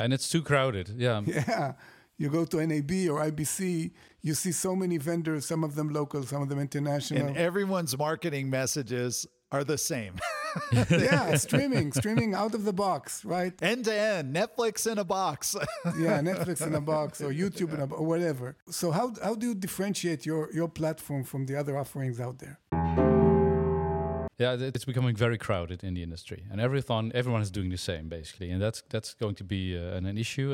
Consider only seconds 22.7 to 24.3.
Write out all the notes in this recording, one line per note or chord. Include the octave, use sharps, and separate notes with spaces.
E2
D3 A3 C4 G4
E2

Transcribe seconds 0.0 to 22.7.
And it's too crowded. Yeah. Yeah. You go to NAB or IBC, you see so many vendors, some of them local, some of them international. And everyone's marketing messages are the same. yeah, streaming, streaming out of the box, right? End to end, Netflix in a box. yeah, Netflix in a box or YouTube in a or whatever. So how how do you differentiate your your platform from the other offerings out there?